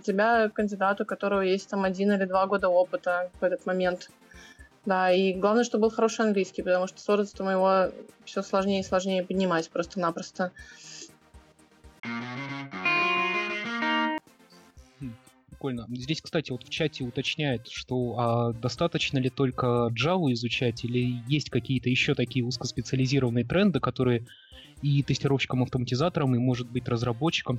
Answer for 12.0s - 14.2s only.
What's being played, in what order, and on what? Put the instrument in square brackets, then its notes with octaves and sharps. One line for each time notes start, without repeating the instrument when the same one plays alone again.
[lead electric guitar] A#2
B2
C#3
C#3
F#2
[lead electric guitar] D#3 [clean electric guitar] F4
[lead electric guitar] G#3
F#3
F#3
G#3
G#3
A#3
[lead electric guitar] A#3 [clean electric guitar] D#4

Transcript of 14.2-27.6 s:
прикольно. Здесь, кстати, вот в чате уточняет, что а достаточно ли только Java изучать, или есть какие-то еще такие узкоспециализированные тренды, которые и тестировщикам-автоматизаторам, и, может быть, разработчикам